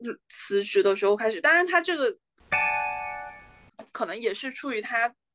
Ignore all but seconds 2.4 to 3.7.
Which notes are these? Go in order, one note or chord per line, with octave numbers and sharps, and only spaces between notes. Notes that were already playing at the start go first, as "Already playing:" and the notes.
D5 F#5 G#5 A5